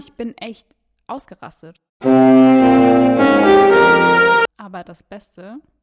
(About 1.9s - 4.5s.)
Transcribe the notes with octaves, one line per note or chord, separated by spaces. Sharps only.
C3 C4
A#2
G#2 C#4
G4
F2 A#4